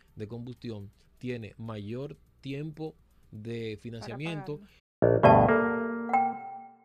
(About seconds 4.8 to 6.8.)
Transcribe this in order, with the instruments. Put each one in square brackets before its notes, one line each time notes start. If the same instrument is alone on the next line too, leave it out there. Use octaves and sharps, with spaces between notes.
[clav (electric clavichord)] A#1 [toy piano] D#5
[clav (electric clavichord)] D2 G2 B2 [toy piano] G4 D5 A5
[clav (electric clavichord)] A#3 [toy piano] A4
[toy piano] F#5 G5